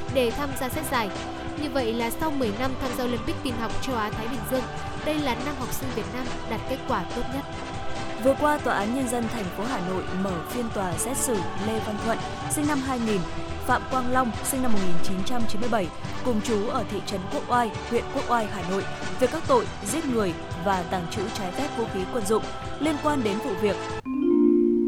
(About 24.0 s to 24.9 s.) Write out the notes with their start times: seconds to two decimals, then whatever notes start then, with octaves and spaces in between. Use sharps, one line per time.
24.06 C4
24.14 D4
24.22 F4
24.30 A#3